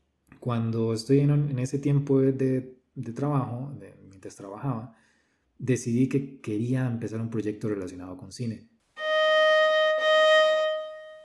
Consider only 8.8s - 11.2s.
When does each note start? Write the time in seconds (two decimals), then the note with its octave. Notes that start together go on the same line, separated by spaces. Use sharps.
9.01 D#5
10.00 D#5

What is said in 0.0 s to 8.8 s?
cuando estoy en, ese tiempo de, trabajo, mientras trabajaba, decidí que quería empezar un proyecto relacionado con cine.